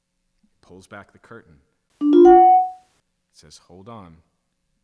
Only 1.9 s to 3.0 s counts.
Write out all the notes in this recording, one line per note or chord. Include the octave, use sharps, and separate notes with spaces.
D4
F4
F#5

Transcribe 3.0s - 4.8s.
It says, hold on,